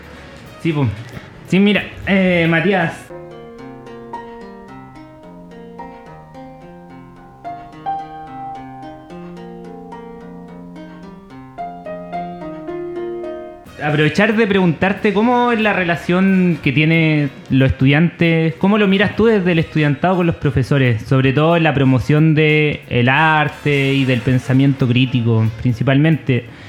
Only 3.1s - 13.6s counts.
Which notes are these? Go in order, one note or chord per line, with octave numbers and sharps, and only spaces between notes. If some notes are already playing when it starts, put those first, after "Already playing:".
Already playing: D#2 F4 C5
A#3
C3
A#3
A#3 A#5
G3
C3
D#4
F2
A#3
C4 A#5
D#2
C4
F3
C3
C2
D#3 F5
D#3
G5
D#3
C3
C3
D#4
F3
A#3
F2
A#3 A#5
F2
F2
D#4
G3
C3
F2 F5
F2 D#5
F3 F5
D#3 D#4
D#3 F4
A#3 F4
D#4 D#5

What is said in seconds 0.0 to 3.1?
Sí, pues. Sí, mira, eh, Matías,